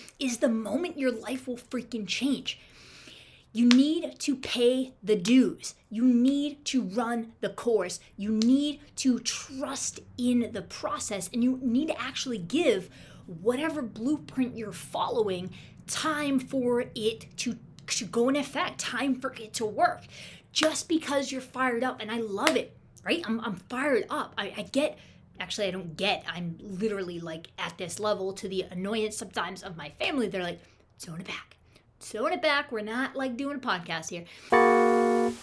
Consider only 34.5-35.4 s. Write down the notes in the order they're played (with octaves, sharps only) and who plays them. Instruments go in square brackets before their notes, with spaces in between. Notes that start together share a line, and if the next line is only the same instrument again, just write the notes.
[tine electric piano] A#3 F#4 G#4 B5 A6 C#7